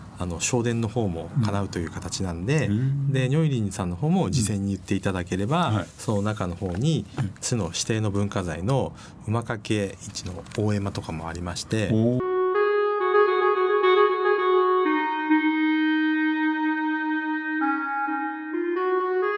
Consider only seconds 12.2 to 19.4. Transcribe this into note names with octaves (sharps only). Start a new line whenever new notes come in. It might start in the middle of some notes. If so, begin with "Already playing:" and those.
Already playing: F#4
G#4
F#4
G#4
F#4
G#4
F#4
G#4
F#4
G#4
F#4
G#4
F#4
D#4
D#4
C#4
D#4
F4
F#4
F#4
G#4